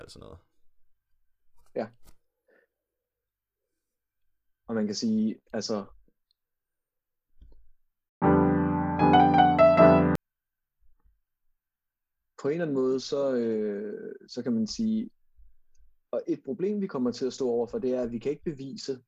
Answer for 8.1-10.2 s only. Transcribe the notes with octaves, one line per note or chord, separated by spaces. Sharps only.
F2 D3 G3 B3 D4
F2 D3 G3 B3 D4 G#5
F#5
G5
G5
F#5
E5
F2 D3 G3 B3 D4 E5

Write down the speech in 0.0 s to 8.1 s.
alt sådan noget. Ja. Og man kan sige, altså,